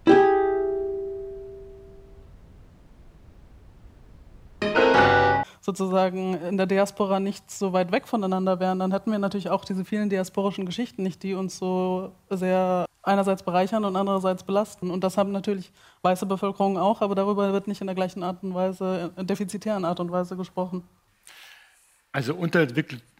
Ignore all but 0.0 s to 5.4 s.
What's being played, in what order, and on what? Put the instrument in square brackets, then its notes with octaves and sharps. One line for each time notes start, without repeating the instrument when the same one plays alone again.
[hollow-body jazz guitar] E4 G4 G#4
[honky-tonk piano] G#3 [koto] D#5
[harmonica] A3 E4 A#4 [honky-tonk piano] C4 F#6 D#7
[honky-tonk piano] G1 F#6 [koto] C#3 C#4 [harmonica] F#4 G4 B4